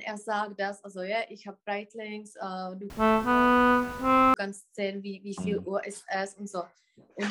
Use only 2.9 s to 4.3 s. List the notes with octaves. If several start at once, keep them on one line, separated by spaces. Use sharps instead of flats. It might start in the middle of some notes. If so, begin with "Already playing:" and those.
A3
B3
C4